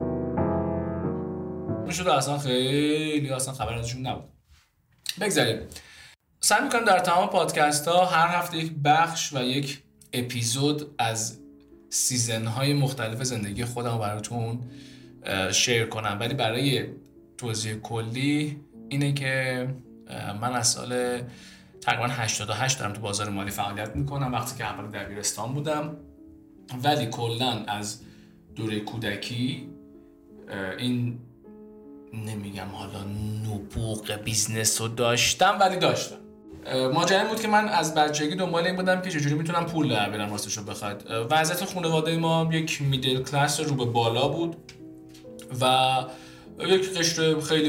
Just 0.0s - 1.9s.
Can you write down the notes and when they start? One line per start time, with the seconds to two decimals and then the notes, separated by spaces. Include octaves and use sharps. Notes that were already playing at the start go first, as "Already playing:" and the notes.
Already playing: E2 C3 D#3 F#3 B3
0.37 F2 C3 E3 G#3
1.03 D#3 F#3 A#3
1.68 A2 F#3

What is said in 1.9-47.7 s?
می‌شد و اصلا خیلی اصلا خبر ازشون نبود. بگذاریم. سعی می‌کنم در تمام پادکست ها هر هفته یک بخش و یک اپیزود از سیزن های مختلف زندگی خودم براتون شیر کنم. ولی برای توضیح کلی اینه که من از سال تقریبا 88 دارم تو بازار مالی فعالیت می‌کنم وقتی که اول دبیرستان بودم. ولی کلا از دوره کودکی این نمیگم حالا نبوغ business رو داشتم ولی داشتم. ماجرا بود که من از بچگی دنبال این بودم که چجوری می‌تونم پول در بیارم رو بخواد وضعیت خانواده ما یک middle class رو به بالا بود و یک قشر خیلی